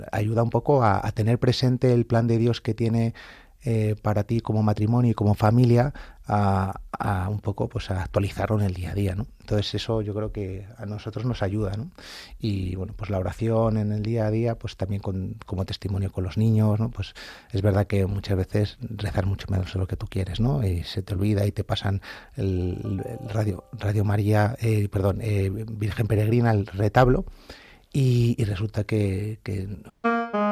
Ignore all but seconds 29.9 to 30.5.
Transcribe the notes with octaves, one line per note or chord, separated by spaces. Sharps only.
A#3
G#3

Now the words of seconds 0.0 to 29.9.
ayuda un poco a, a tener presente el plan de Dios que tiene eh, para ti como matrimonio y como familia a, a, un poco pues a actualizarlo en el día a día, ¿no? Entonces eso yo creo que a nosotros nos ayuda, ¿no? Y bueno, pues la oración en el día a día, pues también con, como testimonio con los niños, ¿no? Pues es verdad que muchas veces rezar mucho menos de lo que tú quieres, ¿no? Y se te olvida y te pasan el, radio, radio María, eh, perdón, eh, Virgen Peregrina, el retablo, y, y, resulta que, que